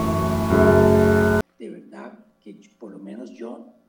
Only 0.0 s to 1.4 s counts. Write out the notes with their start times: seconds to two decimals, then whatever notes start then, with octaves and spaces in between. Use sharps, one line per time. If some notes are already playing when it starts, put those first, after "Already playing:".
Already playing: F#2 E3 A3 C#6
0.50 F#2 C#3 A3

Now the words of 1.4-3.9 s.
de verdad que por lo menos yo